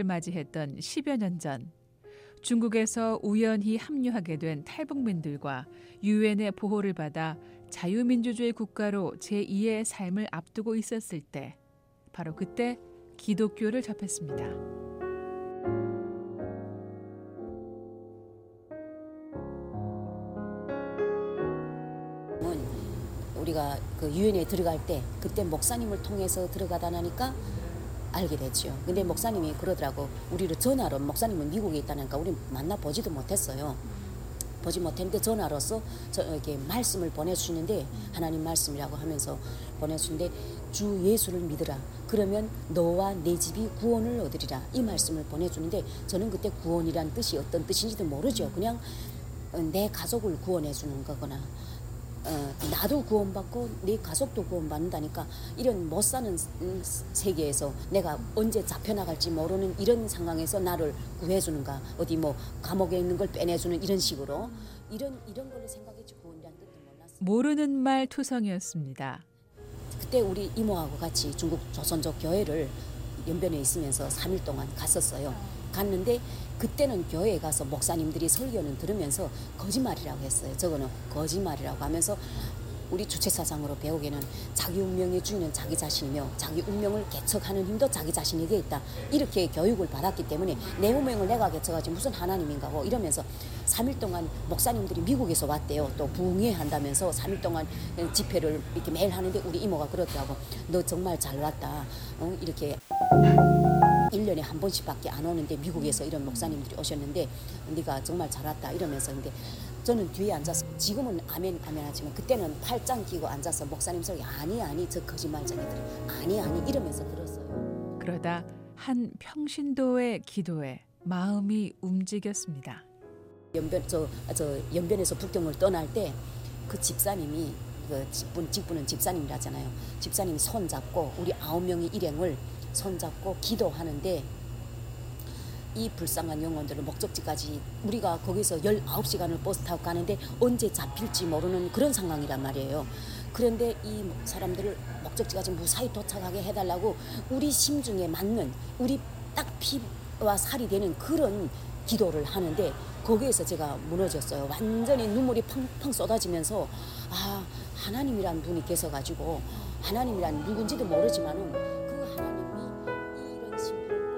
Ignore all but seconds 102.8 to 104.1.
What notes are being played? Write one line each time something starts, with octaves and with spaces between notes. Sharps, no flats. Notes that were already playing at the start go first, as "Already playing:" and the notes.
G5
F#5
D2 D3 F3 G#3 F5
F5
F#5
G#5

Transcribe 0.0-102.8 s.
맞이했던 10여 년 전, 중국에서 우연히 합류하게 된 탈북민들과 유엔의 보호를 받아 자유민주주의 국가로 제2의 삶을 앞두고 있었을 때, 바로 그때 기독교를 접했습니다. 은 우리가 그 유엔에 들어갈 때 그때 목사님을 통해서 들어가다 나니까 알게 됐죠. 근데 목사님이 그러더라고. 우리를 전화로 목사님은 미국에 있다니까 우리 만나 보지도 못했어요. 보지 못했는데 전화로서 저에게 말씀을 보내주시는데 하나님 말씀이라고 하면서 보내주는데 주 예수를 믿으라. 그러면 너와 내 집이 구원을 얻으리라. 이 말씀을 보내주는데 저는 그때 구원이란 뜻이 어떤 뜻인지도 모르죠. 그냥 어, 내 가족을 구원해 주는 거거나 어, 나도 구원받고 네 가족도 구원받는다니까 이런 못 사는 음, 세계에서 내가 언제 잡혀나갈지 모르는 이런 상황에서 나를 구해주는가 어디 뭐 감옥에 있는 걸 빼내주는 이런 식으로 이런 이런 걸로 생각했지 구원이란 뜻도 몰랐어. 모르는 말 투성이었습니다. 그때 우리 이모하고 같이 중국 조선족 교회를 연변에 있으면서 3일 동안 갔었어요. 갔는데 그때는 교회에 가서 목사님들이 설교는 들으면서 거짓말이라고 했어요. 저거는 거짓말이라고 하면서 우리 주체사상으로 배우기에는 자기 운명의 주인은 자기 자신이며 자기 운명을 개척하는 힘도 자기 자신에게 있다. 이렇게 교육을 받았기 때문에 내 운명을 내가 개척하지 무슨 하나님인가고 이러면서 3일 동안 목사님들이 미국에서 왔대요. 또 부흥회한다면서 3일 동안 집회를 이렇게 매일 하는데 우리 이모가 그러더라고. 너 정말 잘 왔다. 어? 이렇게